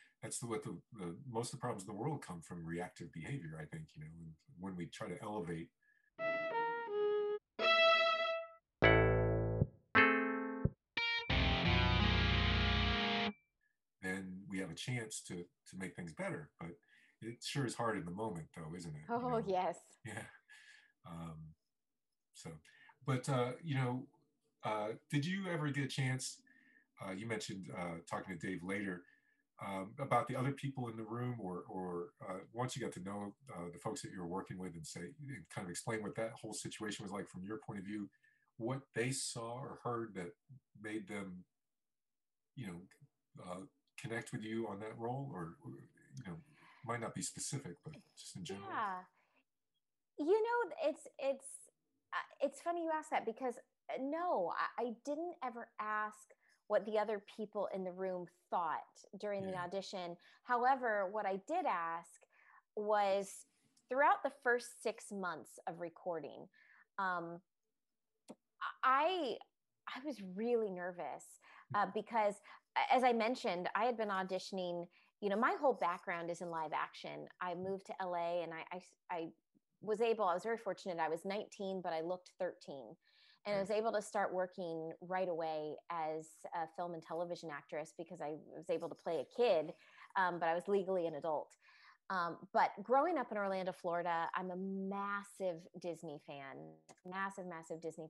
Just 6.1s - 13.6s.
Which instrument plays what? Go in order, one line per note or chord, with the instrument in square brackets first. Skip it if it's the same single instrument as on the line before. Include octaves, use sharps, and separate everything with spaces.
[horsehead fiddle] E5
A#4
G#4
[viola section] E5
[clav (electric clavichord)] A1 A2 E4 A4 F#5
A3 C4 G#4 A4
[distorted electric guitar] A#4
[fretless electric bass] D#1 A#1 [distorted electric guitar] F2 C3
[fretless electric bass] B1 F#2 F3 [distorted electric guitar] B2
[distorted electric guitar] G#3 A#3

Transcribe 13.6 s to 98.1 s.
then we have a chance to to make things better. But it sure is hard in the moment, though, isn't it? Oh you know? yes. Yeah. Um, so, but uh, you know, uh, did you ever get a chance? Uh, you mentioned uh, talking to Dave later um, about the other people in the room or, or uh, once you got to know uh, the folks that you were working with and say and kind of explain what that whole situation was like from your point of view what they saw or heard that made them you know uh, connect with you on that role or, you know might not be specific but just in general. Yeah. You know it's it's uh, it's funny you ask that because uh, no I, I didn't ever ask what the other people in the room thought during yeah. the audition. However, what I did ask was throughout the first six months of recording, um, I I was really nervous uh, hmm. because, as I mentioned, I had been auditioning. You know, my whole background is in live action. I moved to LA, and I, I, I was able. I was very fortunate. I was 19, but I looked 13 and I was able to start working right away as a film and television actress because I was able to play a kid, um, but I was legally an adult. Um, but growing up in Orlando, Florida, I'm a massive Disney fan, massive, massive Disney